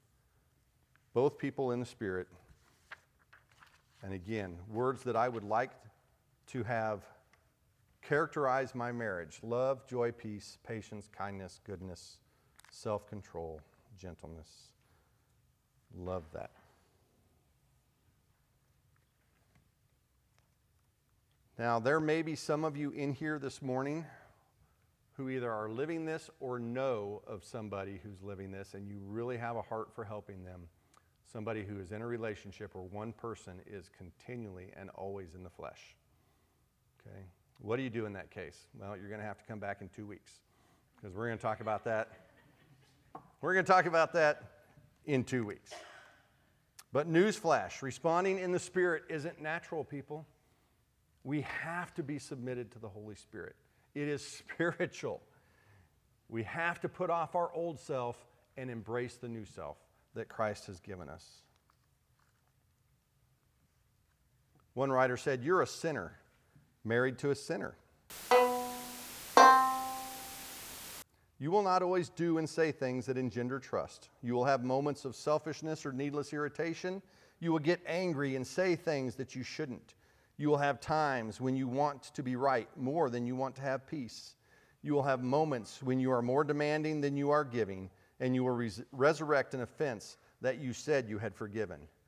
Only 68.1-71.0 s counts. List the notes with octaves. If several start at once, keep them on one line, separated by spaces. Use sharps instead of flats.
B3
C4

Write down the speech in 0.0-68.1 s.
Both people in the Spirit, and again, words that I would like to have characterize my marriage love, joy, peace, patience, kindness, goodness, self control, gentleness. Love that. Now, there may be some of you in here this morning who either are living this or know of somebody who's living this, and you really have a heart for helping them. Somebody who is in a relationship where one person is continually and always in the flesh. Okay? What do you do in that case? Well, you're going to have to come back in two weeks because we're going to talk about that. We're going to talk about that in two weeks. But newsflash responding in the Spirit isn't natural, people. We have to be submitted to the Holy Spirit. It is spiritual. We have to put off our old self and embrace the new self that Christ has given us. One writer said, You're a sinner, married to a sinner.